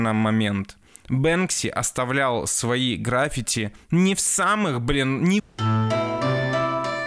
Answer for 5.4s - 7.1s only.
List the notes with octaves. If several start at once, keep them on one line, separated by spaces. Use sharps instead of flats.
A2 A4
B2 E4
C3 D5
E4
D5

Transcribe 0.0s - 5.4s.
нам момент. Бэнкси оставлял свои граффити не в самых, блин, не